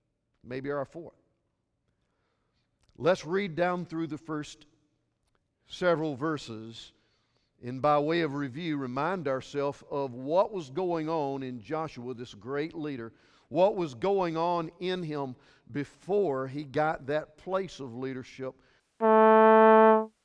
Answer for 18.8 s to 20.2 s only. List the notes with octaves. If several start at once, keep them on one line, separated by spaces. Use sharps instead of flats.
A3